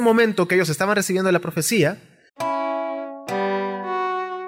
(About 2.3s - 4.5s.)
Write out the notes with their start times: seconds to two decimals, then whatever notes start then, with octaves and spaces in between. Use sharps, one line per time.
2.40 C#4 E4
3.28 G3 B3
3.85 F#4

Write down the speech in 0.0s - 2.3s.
momento que ellos estaban recibiendo la profecía,